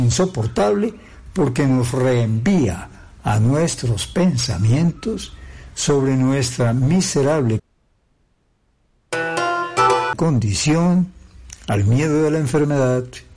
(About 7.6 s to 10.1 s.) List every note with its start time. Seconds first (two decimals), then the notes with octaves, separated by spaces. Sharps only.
9.13 E3
9.37 F4
9.77 G4 A4 B4
9.90 B4